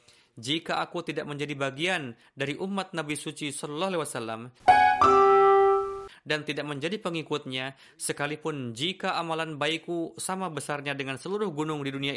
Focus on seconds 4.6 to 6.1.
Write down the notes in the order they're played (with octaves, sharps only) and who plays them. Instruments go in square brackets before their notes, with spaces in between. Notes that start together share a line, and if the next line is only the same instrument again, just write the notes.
[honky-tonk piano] F#5 [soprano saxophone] G#5
[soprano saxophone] G4 [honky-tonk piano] D6 E6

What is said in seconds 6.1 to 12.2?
dan tidak menjadi pengikutnya, sekalipun jika amalan baikku sama besarnya dengan seluruh gunung di dunia